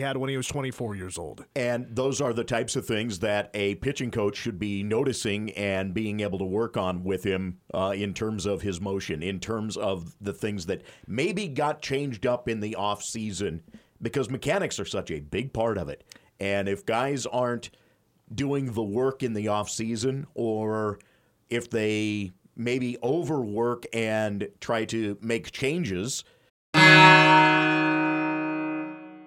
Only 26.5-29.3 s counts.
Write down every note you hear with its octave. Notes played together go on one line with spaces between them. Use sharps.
D#3 F#3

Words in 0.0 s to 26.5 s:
had when he was 24 years old And those are the types of things that a pitching coach should be noticing and being able to work on with him uh, in terms of his motion, in terms of the things that maybe got changed up in the off season, because mechanics are such a big part of it. And if guys aren't doing the work in the off season, or if they maybe overwork and try to make changes